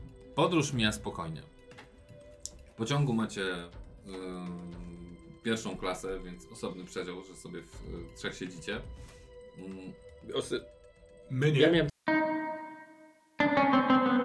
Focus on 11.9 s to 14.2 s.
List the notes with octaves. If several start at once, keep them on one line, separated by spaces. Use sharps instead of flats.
D#4
D4
C#4
C4
C4
B3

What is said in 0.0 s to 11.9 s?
Podróż mija spokojnie. W pociągu macie pierwszą klasę, więc osobny przedział, że sobie w trzech siedzicie. Ym, Osy- My nie. Ja miałem